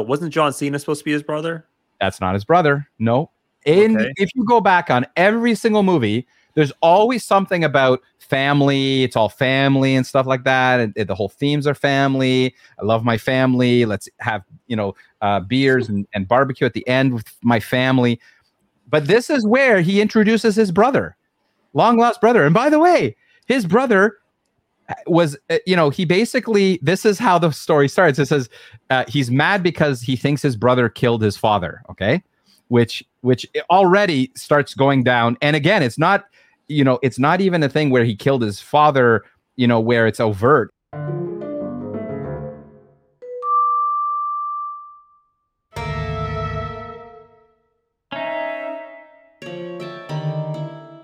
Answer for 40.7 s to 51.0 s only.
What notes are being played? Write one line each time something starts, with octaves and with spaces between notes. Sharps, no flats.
D3
F3
G#3
D4
G1
G#2
A3
C#3
D2
B4
D6
G#1 D2 C3 A#3 A4 E5
C#4 D#4 E5
F3 C#5
E5 G5 A5
D3 D#3 G4 B5
E4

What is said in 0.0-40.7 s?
Wasn't John Cena supposed to be his brother? That's not his brother. No, in okay. if you go back on every single movie, there's always something about family. It's all family and stuff like that. And, and the whole themes are family. I love my family. Let's have you know uh, beers and, and barbecue at the end with my family. But this is where he introduces his brother, long lost brother. And by the way, his brother was uh, you know he basically this is how the story starts it says uh, he's mad because he thinks his brother killed his father okay which which already starts going down. And again, it's not you know it's not even a thing where he killed his father. You know where it's overt.